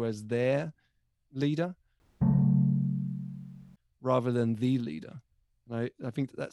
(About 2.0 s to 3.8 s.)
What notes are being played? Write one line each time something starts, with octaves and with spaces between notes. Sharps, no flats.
C#3 F#3 A3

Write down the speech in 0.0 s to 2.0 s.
as their leader